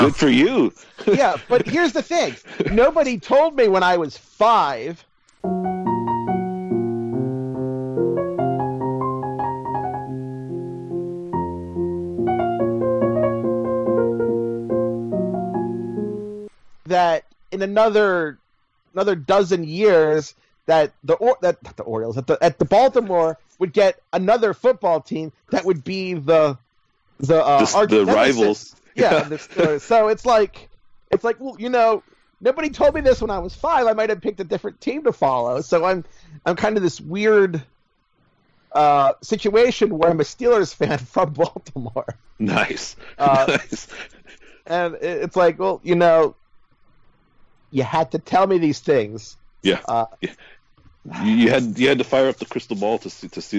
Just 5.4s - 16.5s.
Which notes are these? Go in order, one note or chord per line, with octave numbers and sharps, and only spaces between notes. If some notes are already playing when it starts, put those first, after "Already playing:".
F#3 F5
F#5
A#2 A#5
A#5
F#3 F#5
A#2
C3
C3
F3 A#4
C#5
C3 F5
G#5
C3 A#5
C6
C3 G#5
G#5
A#5
C3 A#5
G#5
F#5
G#5
C3
F3
F3
F2 A#5
F3
A#2
F#5
F5
A#2 C#5
C5
A#2 C#5
D#5
C#5
A#2 C5
C5
A#2 C5
A#4
A#4
A#2
A#2 C5
F#3 D#5
F5
A#2 G#5
G#3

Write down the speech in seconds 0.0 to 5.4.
Good for you. yeah, but here's the thing: nobody told me when I was five